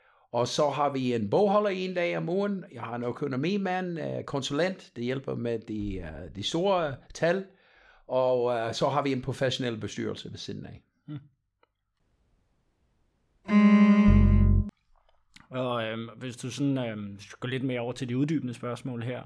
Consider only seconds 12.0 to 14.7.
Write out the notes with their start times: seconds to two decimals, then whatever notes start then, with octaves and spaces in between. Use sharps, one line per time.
13.49 G3 G#3
14.08 F#1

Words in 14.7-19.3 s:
Og øhm, hvis du sådan øhm, går lidt mere over til de uddybende spørgsmål her.